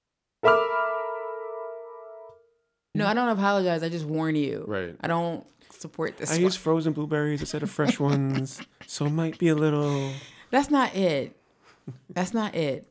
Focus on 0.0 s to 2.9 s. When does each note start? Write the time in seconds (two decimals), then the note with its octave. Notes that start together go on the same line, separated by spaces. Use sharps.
0.43 A4 A#4 E5 B5 D6 F6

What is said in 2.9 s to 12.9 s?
No, I don't apologize. I just warn you. Right. I don't support this I one. use frozen blueberries instead of fresh ones, so it might be a little. That's not it. That's not it.